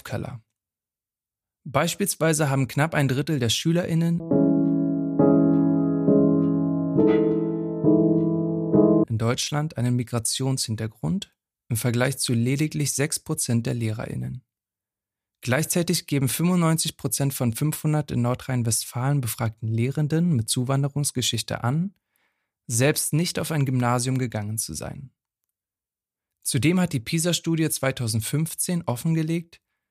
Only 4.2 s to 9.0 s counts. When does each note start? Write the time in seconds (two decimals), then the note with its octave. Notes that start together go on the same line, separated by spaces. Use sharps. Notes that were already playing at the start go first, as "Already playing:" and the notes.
Already playing: E3
4.31 E3 G#3 C#4 G#4
5.19 E3 G#3 C#4 G#4
6.07 E3 G#3 C#4 G#4
6.95 E3 G#3 D#4 A4
7.84 E3 G#3 D#4 A4
8.72 E3 G#3 D#4 A4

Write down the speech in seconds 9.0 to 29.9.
in Deutschland einen Migrationshintergrund im Vergleich zu lediglich 6% der Lehrerinnen. Gleichzeitig geben 95% von 500 in Nordrhein-Westfalen befragten Lehrenden mit Zuwanderungsgeschichte an, selbst nicht auf ein Gymnasium gegangen zu sein. Zudem hat die PISA-Studie 2015 offengelegt,